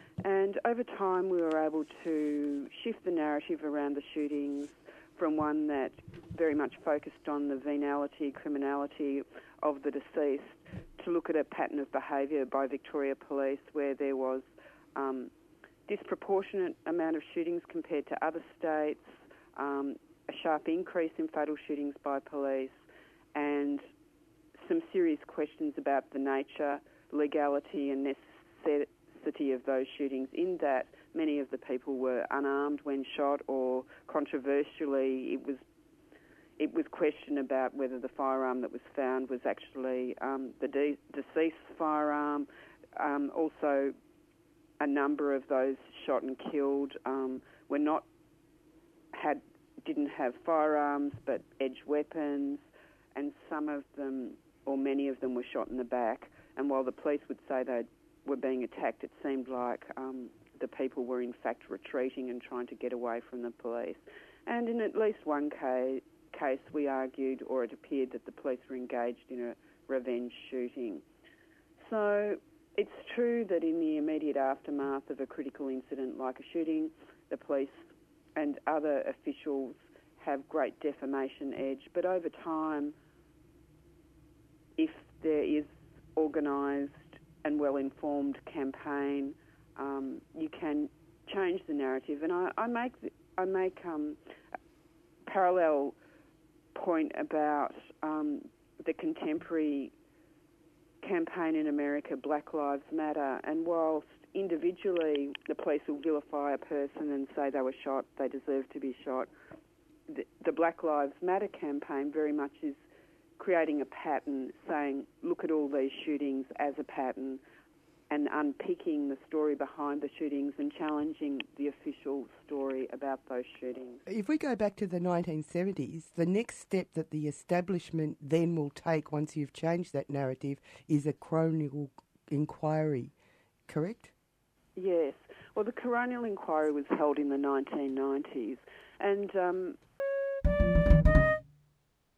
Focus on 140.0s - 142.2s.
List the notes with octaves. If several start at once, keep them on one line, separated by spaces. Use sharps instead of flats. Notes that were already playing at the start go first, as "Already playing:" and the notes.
Already playing: C#5
F#3 D5
F3
E3
E3
D#3
D3 D#5
C#3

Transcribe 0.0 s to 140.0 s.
And over time, we were able to shift the narrative around the shootings from one that very much focused on the venality, criminality of the deceased, to look at a pattern of behaviour by Victoria Police where there was um, disproportionate amount of shootings compared to other states, um, a sharp increase in fatal shootings by police and some serious questions about the nature, legality, and necessity of those shootings, in that many of the people were unarmed when shot, or controversially, it was it was questioned about whether the firearm that was found was actually um, the de- deceased's firearm. Um, also, a number of those shot and killed um, were not had didn't have firearms but edged weapons, and some of them, or many of them, were shot in the back. And while the police would say they were being attacked, it seemed like um, the people were in fact retreating and trying to get away from the police. And in at least one case, case we argued, or it appeared that the police were engaged in a revenge shooting. So it's true that in the immediate aftermath of a critical incident like a shooting, the police and other officials have great defamation edge, but over time, if there is organised and well informed campaign, um, you can change the narrative. And I, I make I make um, a parallel point about um, the contemporary campaign in America, Black Lives Matter, and whilst individually the police will vilify a person and say they were shot, they deserve to be shot, the, the Black Lives Matter campaign very much is creating a pattern, saying, look at all these shootings as a pattern, and unpicking the story behind the shootings and challenging the official story about those shootings. If we go back to the 1970s, the next step that the establishment then will take once you've changed that narrative is a coronial inquiry, correct? Yes. Well, the coronial inquiry was held in the 1990s, and um,